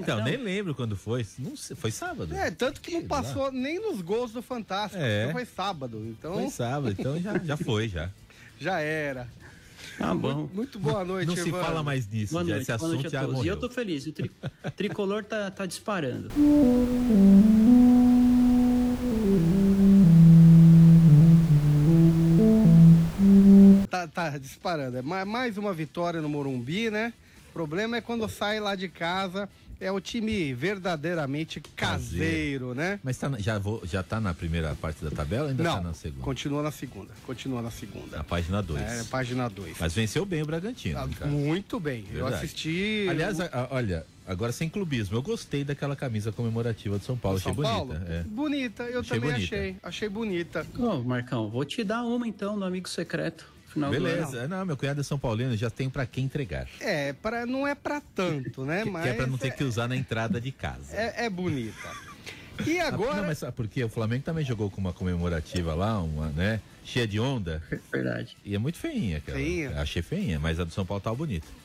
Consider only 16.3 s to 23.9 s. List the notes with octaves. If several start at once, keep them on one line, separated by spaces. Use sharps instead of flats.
D4
B3
B3
A3
G3
A3
B3
B3
A3
G3
E3
G3
G3
E3
E3
D3
E3
D3
D3
E3
E3
A3
E3
G3
G3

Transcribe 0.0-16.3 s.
então, não? nem lembro quando foi. Não sei, foi sábado? É, tanto que não passou nem nos gols do Fantástico, É. porque foi sábado, então Foi sábado, então já, já foi, já. já era. Tá bom. Muito boa noite, Não se fala mais nisso, Boa já, noite, esse boa noite assunto a já todos. E eu tô feliz, o tri- tricolor tá, tá disparando.